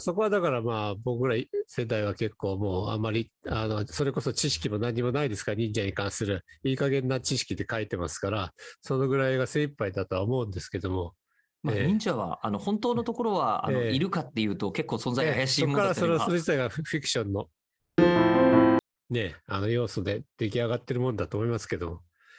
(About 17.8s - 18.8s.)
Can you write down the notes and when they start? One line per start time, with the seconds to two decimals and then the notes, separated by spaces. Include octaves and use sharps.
17.98 F3
18.16 A2
18.34 C4
18.52 A2